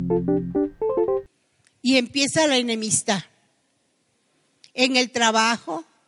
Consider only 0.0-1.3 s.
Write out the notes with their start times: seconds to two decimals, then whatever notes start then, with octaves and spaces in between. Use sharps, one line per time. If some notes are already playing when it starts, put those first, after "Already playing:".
Already playing: C2 C3 F3 C4
0.10 F4 A4
0.28 D4 G4
0.55 D4 G4
0.82 A4
0.89 C5
0.97 F4 A4
1.08 G4 C5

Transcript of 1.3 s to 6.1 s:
y empieza la enemistad. En el trabajo,